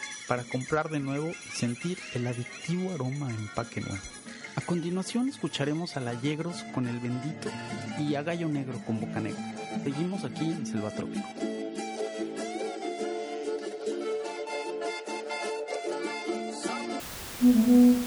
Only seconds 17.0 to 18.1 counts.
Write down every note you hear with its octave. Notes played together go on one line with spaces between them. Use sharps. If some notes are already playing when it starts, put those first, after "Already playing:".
B3
A3
B3